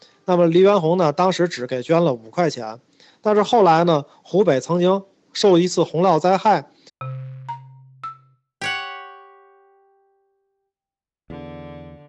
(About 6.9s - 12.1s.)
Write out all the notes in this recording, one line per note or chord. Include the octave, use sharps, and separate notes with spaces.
C3
A#5
E6
G4 C#5 F#5
E2 D3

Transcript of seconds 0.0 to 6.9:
那么黎元洪呢，当时只给捐了五块钱，但是后来呢，湖北曾经受一次洪涝灾害，